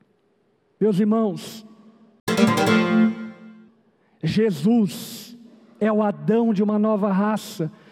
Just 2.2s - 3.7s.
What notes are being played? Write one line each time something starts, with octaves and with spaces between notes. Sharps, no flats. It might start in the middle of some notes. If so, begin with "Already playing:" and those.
F3 A3
G3 A#3
D3 F3
D#3 G3
F3 A3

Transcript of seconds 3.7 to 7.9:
Jesus é o Adão de uma nova raça